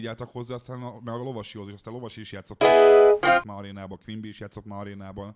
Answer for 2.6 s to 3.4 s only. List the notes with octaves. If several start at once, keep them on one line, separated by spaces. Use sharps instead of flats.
B3 E4 G#4 D#5
F3 C4 F4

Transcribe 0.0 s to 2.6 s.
is így álltak hozzá, aztán a, meg a lovasihoz is, aztán a lovasi is játszott